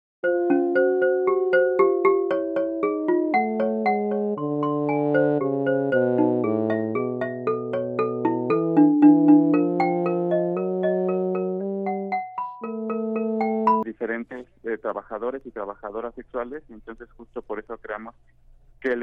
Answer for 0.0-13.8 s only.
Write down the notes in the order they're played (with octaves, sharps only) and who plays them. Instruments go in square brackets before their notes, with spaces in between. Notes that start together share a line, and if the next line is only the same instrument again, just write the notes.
[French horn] F4 [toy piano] C5
[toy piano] C#4
[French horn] F#4 [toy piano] C5
[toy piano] C5
G4
C5
[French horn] F4 [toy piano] G4
[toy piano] G4
[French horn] E4 [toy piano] C#5
[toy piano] C#5
[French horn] D#4 [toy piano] G#4
[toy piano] F4
[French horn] A3 [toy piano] F#5
[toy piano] C#5
[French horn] G#3 [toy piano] F#5
[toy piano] C#5
[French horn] D3 [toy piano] C6
[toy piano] C6
G#5
C5
[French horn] C#3 [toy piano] G4
[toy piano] C5
[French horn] B2 [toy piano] C5
[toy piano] D#4
[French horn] A2 [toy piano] G#4
[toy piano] E5
[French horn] B2 [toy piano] G#4
[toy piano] E5
A4
C#5
A4
E4
[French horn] E3 [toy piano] A4
[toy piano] D4
[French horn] E3 [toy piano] D4
[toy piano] D4
[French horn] F3 [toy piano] A#4
[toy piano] G5
A#4
D#5
[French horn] F#3 [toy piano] A#4
[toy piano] D#5
A#4
A#4
[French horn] G3 [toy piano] D5
[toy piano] F#5
F#5
B5
[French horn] A3 [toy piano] A#4
[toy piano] A#4
A#4
G5
B5